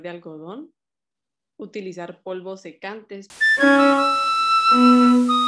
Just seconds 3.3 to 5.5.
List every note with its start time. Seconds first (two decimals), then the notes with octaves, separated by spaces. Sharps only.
3.41 A6
3.59 C#4 G#6
3.78 E6
3.97 E6
4.71 B3
5.28 D#6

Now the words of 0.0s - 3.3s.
de algodón, utilizar polvos secantes